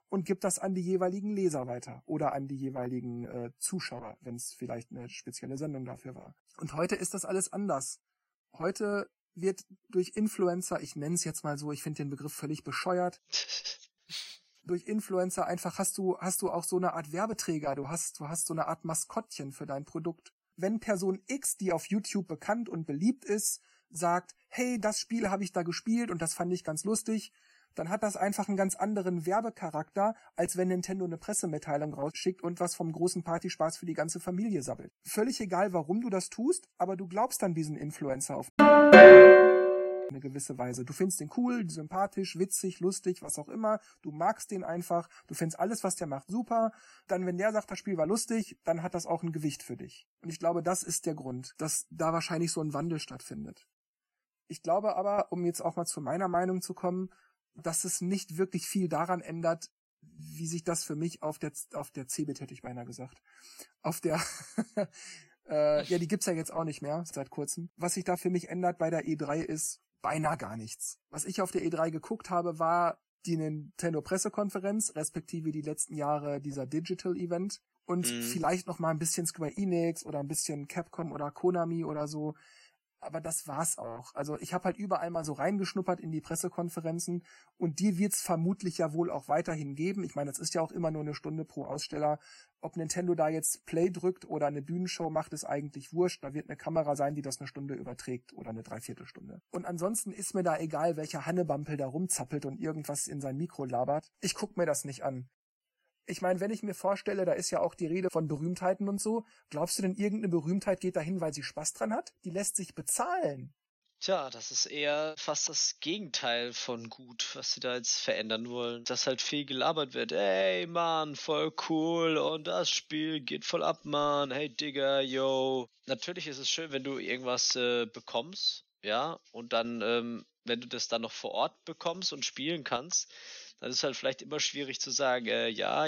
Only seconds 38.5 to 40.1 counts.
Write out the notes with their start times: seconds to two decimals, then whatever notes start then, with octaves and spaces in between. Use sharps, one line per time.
38.59 D4
38.92 F#4 C5 D5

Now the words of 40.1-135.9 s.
eine gewisse Weise. Du findest den cool, sympathisch, witzig, lustig, was auch immer. Du magst den einfach. Du findest alles, was der macht, super. Dann, wenn der sagt, das Spiel war lustig, dann hat das auch ein Gewicht für dich. Und ich glaube, das ist der Grund, dass da wahrscheinlich so ein Wandel stattfindet. Ich glaube aber, um jetzt auch mal zu meiner Meinung zu kommen, dass es nicht wirklich viel daran ändert, wie sich das für mich auf der auf der CeBIT hätte ich beinahe gesagt, auf der äh, ja die gibt's ja jetzt auch nicht mehr seit kurzem. Was sich da für mich ändert bei der E3 ist beinahe gar nichts. Was ich auf der E3 geguckt habe, war die Nintendo Pressekonferenz respektive die letzten Jahre dieser Digital Event und mhm. vielleicht noch mal ein bisschen Square Enix oder ein bisschen Capcom oder Konami oder so aber das war's auch. Also ich habe halt überall mal so reingeschnuppert in die Pressekonferenzen und die wird's vermutlich ja wohl auch weiterhin geben. Ich meine, es ist ja auch immer nur eine Stunde pro Aussteller. Ob Nintendo da jetzt Play drückt oder eine Bühnenshow macht, ist eigentlich wurscht. Da wird eine Kamera sein, die das eine Stunde überträgt oder eine Dreiviertelstunde. Und ansonsten ist mir da egal, welcher Hannebampel da rumzappelt und irgendwas in sein Mikro labert. Ich guck mir das nicht an. Ich meine, wenn ich mir vorstelle, da ist ja auch die Rede von Berühmtheiten und so, glaubst du denn, irgendeine Berühmtheit geht dahin, weil sie Spaß dran hat? Die lässt sich bezahlen. Tja, das ist eher fast das Gegenteil von gut, was sie da jetzt verändern wollen. Dass halt viel gelabert wird. Ey, Mann, voll cool und das Spiel geht voll ab, Mann. Hey, Digga, yo. Natürlich ist es schön, wenn du irgendwas äh, bekommst, ja, und dann, ähm, wenn du das dann noch vor Ort bekommst und spielen kannst, dann ist halt vielleicht immer schwierig zu sagen, äh, ja,